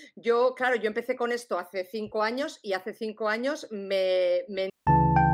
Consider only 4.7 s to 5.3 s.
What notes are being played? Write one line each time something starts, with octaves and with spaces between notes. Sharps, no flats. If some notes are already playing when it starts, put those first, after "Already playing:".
D2 C#3 E3 A5
G5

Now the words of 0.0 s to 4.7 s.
Yo, claro, yo empecé con esto hace cinco años y hace cinco años me,